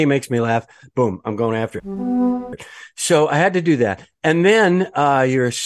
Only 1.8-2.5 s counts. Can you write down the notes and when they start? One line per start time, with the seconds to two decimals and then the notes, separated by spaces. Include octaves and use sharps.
1.83 G3
1.97 B3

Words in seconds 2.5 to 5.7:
it. So I had to do that, and then uh, you're